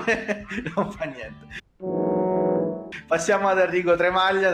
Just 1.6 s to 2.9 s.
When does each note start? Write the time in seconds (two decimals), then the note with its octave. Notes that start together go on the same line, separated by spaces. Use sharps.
1.82 A#1 G#2 E3 F#3
2.25 A#1 G#2 E3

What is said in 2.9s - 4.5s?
Passiamo ad Enrico Tremaglia.